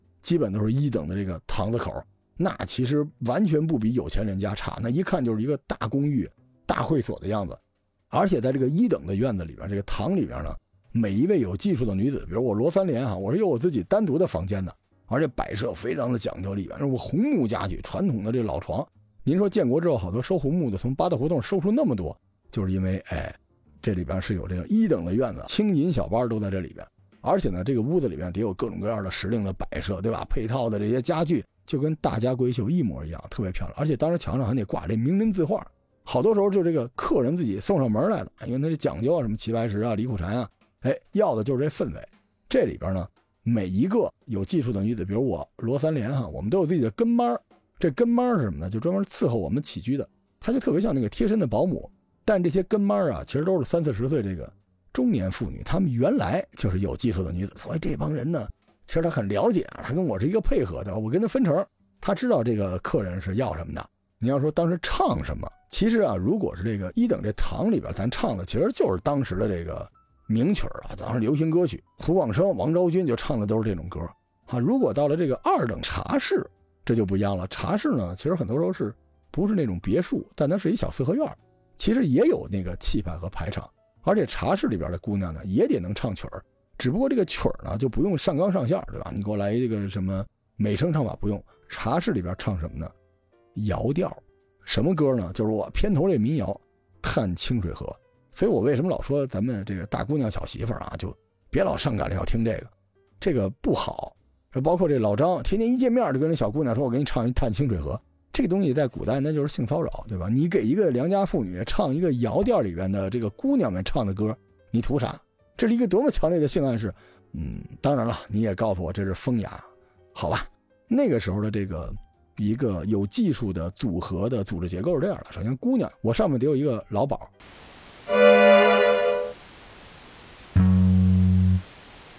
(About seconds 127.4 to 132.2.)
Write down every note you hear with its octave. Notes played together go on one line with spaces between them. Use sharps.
G#3 B4 D5 F5
F#2 F#3